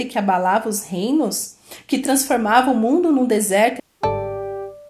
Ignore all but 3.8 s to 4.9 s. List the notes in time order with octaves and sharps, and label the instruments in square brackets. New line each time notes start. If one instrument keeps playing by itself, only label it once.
[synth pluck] G1 G#2 D3 [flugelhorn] G4 [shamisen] A4 [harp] D5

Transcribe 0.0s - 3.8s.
que abalava os reinos, que transformava o mundo num deserto